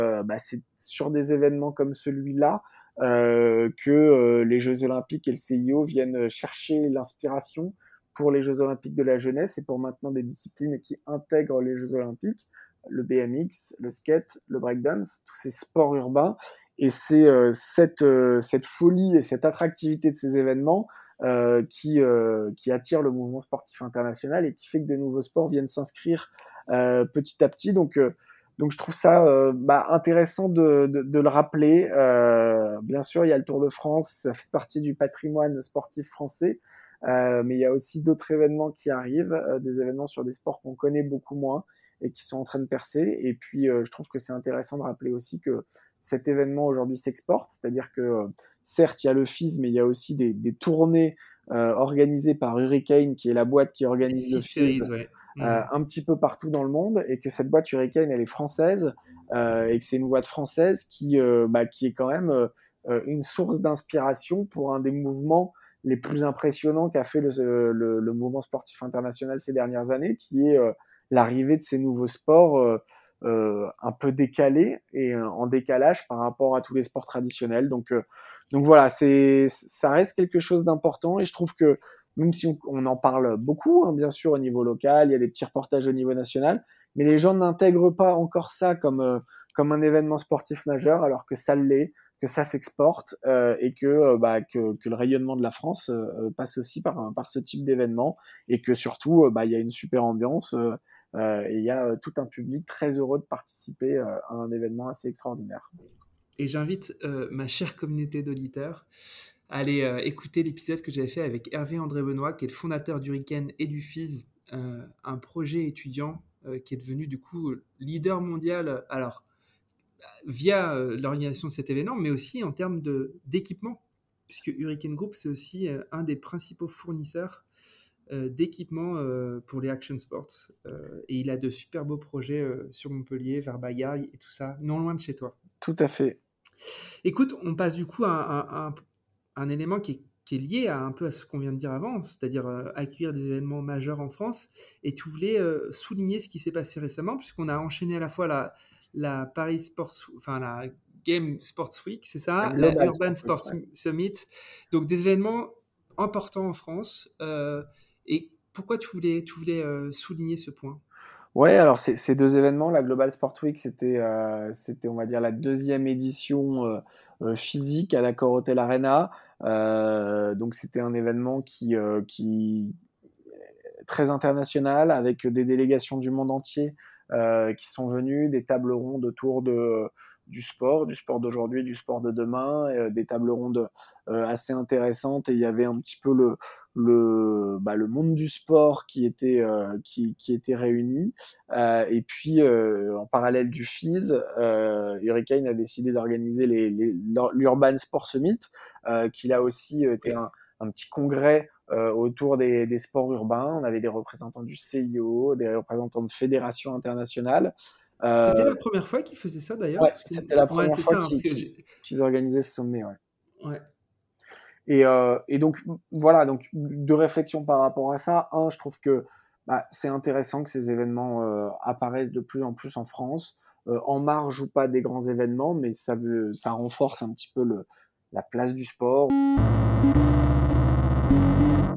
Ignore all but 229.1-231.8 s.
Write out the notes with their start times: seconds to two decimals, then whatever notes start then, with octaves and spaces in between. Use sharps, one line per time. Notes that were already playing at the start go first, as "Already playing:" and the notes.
Already playing: C#4
229.37 B1 A2
229.83 C#4
229.94 C#2 B2 D4
230.53 C#2 B2
231.10 G1 F#2 C#3 C#4
231.40 D4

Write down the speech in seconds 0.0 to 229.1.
bah, sur des événements comme celui-là que les Jeux Olympiques et le CIO viennent chercher l'inspiration pour les Jeux Olympiques de la jeunesse et pour maintenant des disciplines qui intègrent les Jeux Olympiques, le BMX, le skate, le breakdance, tous ces sports urbains. Et c'est cette, cette folie et cette attractivité de ces événements euh, qui, euh, qui attire le mouvement sportif international et qui fait que de nouveaux sports viennent s'inscrire euh, petit à petit. Donc, euh, donc je trouve ça euh, bah, intéressant de, de, de, le rappeler. bien sûr, il y a le Tour de France, ça fait partie du patrimoine sportif français, mais il y a aussi d'autres événements qui arrivent, des événements sur des sports qu'on connaît beaucoup moins et qui sont en train de percer. Et puis, je trouve que c'est intéressant de rappeler aussi que cet événement aujourd'hui s'exporte, c'est-à-dire que euh, certes il y a le FIS, mais il y a aussi des, des tournées euh, organisées par Hurricane, qui est la boîte qui organise le FIS, euh, mm. un petit peu partout dans le monde, et que cette boîte Hurricane elle est française euh, et que c'est une boîte française qui bah, qui est quand même une source d'inspiration pour un des mouvements les plus impressionnants qu'a fait le, le, le, mouvement sportif international ces dernières années, qui est l'arrivée de ces nouveaux sports euh, un peu décalé et euh, en décalage par rapport à tous les sports traditionnels. Donc, euh, donc voilà, c'est, ça reste quelque chose d'important et je trouve que même si on, en parle beaucoup, hein, bien sûr, au niveau local, il y a des petits reportages au niveau national, mais les gens n'intègrent pas encore ça comme, comme un événement sportif majeur, alors que ça l'est, que ça s'exporte euh, et que, bah, que, que, le rayonnement de la France passe aussi par, par ce type d'événement et que surtout, bah, il y a une super ambiance. Euh, et il y a euh, tout un public très heureux de participer euh, à un événement assez extraordinaire. Et j'invite ma chère communauté d'auditeurs à aller écouter l'épisode que j'avais fait avec Hervé André Benoît, qui est le fondateur du RICAN et du FIS, un projet étudiant qui est devenu du coup leader mondial. Alors, via l'organisation de cet événement, mais aussi en termes d'équipement, puisque Hurricane Group, c'est aussi un des principaux fournisseurs d'équipements euh, pour les action sports. Euh, et il a de super beaux projets sur Montpellier, vers Bagaille et tout ça, non loin de chez toi. Tout à fait. Écoute, on passe du coup à, un, élément qui est, lié à un peu à ce qu'on vient de dire avant, c'est-à-dire accueillir des événements majeurs en France. Et tu voulais souligner ce qui s'est passé récemment, puisqu'on a enchaîné à la fois la, la Paris Sports, enfin la Game Sports Week, c'est ça, la Urban Sports Summit. Donc des événements importants en France. Et pourquoi tu voulais, tu voulais euh, souligner ce point? Ouais, alors ces deux événements, la Global Sport Week, c'était, euh, c'était on va dire la deuxième édition euh, physique à la Hotel Arena. donc c'était un événement qui, qui très international avec des délégations du monde entier qui sont venues, des tables rondes autour de du sport, du sport d'aujourd'hui, du sport de demain, des tables rondes assez intéressantes et il y avait un petit peu le le, bah, le monde du sport qui était, euh, qui, qui était réuni. Euh, et puis, euh, en parallèle du FIS, euh, Hurricane a décidé d'organiser les, les, l'Urban Sport Summit, euh, qui là aussi était un, un petit congrès autour des, des, sports urbains. On avait des représentants du CIO, des représentants de fédérations internationales. Euh, c'était la première fois qu'ils faisaient ça d'ailleurs. Ouais, c'était la première fois hein, qu'ils, qu'ils organisaient ce sommet. Ouais. ouais. Et, euh, et, donc voilà, donc de réflexion par rapport à ça. Un, je trouve que bah, c'est intéressant que ces événements euh, apparaissent de plus en plus en France, euh, en marge ou pas des grands événements, mais ça veut, ça renforce un petit peu le, la place du sport.